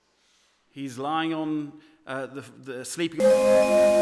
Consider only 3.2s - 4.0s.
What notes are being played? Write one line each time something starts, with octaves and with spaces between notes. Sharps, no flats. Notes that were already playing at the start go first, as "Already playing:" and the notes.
Already playing: G#3 C5
C4 D#5
G#3 D#5
F4 D#5
F4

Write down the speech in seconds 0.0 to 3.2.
He's lying on, uh, the, the, sleeping